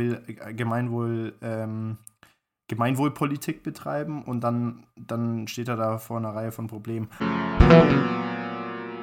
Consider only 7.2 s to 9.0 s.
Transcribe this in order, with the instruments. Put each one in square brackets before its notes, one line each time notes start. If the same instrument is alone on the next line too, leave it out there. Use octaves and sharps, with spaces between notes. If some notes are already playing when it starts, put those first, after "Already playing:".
Already playing: [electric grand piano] F#2 C#3 F3 A3
[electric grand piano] A#2 F#3 B3 [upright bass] D3
[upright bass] E3
D3
C#3